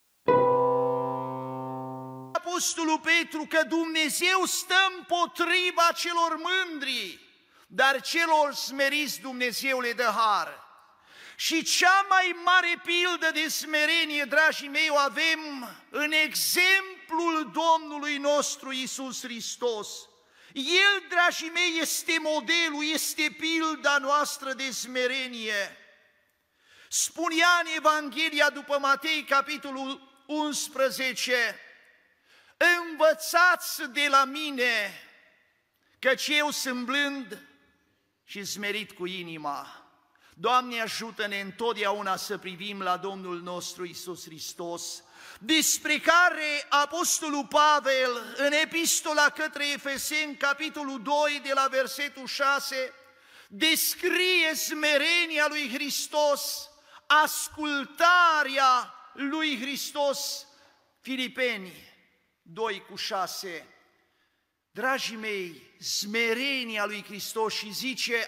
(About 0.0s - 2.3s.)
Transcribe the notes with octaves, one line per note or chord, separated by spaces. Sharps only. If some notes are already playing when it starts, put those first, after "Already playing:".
C3 B4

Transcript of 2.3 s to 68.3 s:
Apostolul Petru că Dumnezeu stă împotriva celor mândri, dar celor smeriți Dumnezeu le dă har. Și cea mai mare pildă de smerenie, dragii mei, o avem în exemplul Domnului nostru Isus Hristos. El, dragii mei, este modelul, este pilda noastră de smerenie. Spunea în Evanghelia după Matei, capitolul 11, Învățați de la mine, căci eu sunt blând și smerit cu inima. Doamne, ajută-ne întotdeauna să privim la Domnul nostru Isus Hristos, despre care Apostolul Pavel în epistola către Efeseni, capitolul 2, de la versetul 6, descrie smerenia lui Hristos, ascultarea lui Hristos, Filipeni, 2 cu 6. Dragii mei, smerenia lui Hristos și zice